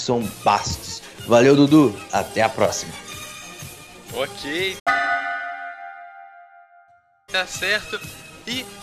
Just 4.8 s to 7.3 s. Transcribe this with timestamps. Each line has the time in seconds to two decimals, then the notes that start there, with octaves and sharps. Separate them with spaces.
4.87 F5 G5 D#6 F#6 A6 B6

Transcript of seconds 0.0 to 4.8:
Bastos. Valeu, Dudu. Até a próxima. Ok,